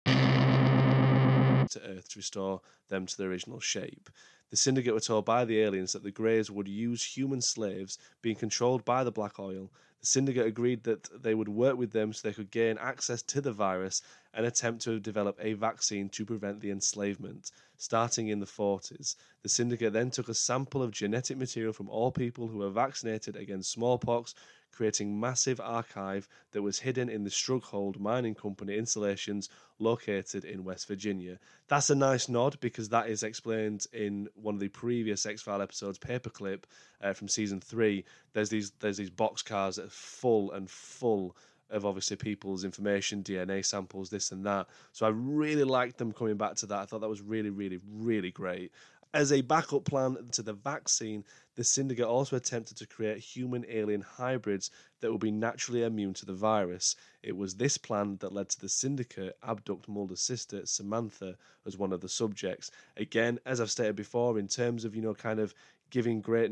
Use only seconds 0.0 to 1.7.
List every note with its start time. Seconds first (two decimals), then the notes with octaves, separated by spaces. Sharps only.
0.07 C#2 C3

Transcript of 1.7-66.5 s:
to Earth to restore them to their original shape. The Syndicate were told by the aliens that the Greys would use human slaves being controlled by the black oil. The Syndicate agreed that they would work with them so they could gain access to the virus and attempt to develop a vaccine to prevent the enslavement. Starting in the 40s, the Syndicate then took a sample of genetic material from all people who were vaccinated against smallpox, creating massive archive that was hidden in the Strughold Mining Company installations located in West Virginia. That's a nice nod because that is explained in one of the previous X File episodes, Paperclip, uh, from season three. There's these there's these box cars that are full and full of obviously people's information, DNA samples, this and that. So I really liked them coming back to that. I thought that was really, really, really great. As a backup plan to the vaccine, the Syndicate also attempted to create human alien hybrids that would be naturally immune to the virus. It was this plan that led to the Syndicate abduct Mulder's sister, Samantha, as one of the subjects. Again, as I've stated before, in terms of, you know, kind of giving great